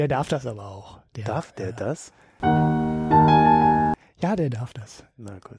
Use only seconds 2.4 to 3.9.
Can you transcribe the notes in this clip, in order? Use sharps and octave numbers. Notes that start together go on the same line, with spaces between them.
D#2 D#3 F#5
D#2 D#3 A5
G#5
A5
G#5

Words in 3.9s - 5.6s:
Ja, der darf das. Na gut.